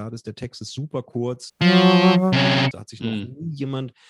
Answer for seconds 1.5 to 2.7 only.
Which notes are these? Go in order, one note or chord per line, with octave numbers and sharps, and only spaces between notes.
F3 F#3
C3 C#4